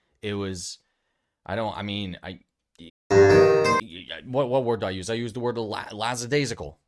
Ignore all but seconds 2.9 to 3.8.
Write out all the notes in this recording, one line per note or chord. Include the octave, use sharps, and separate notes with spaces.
G2
D#3
C5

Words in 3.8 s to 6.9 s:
what what word do I use? I used the word la- lackadaisical.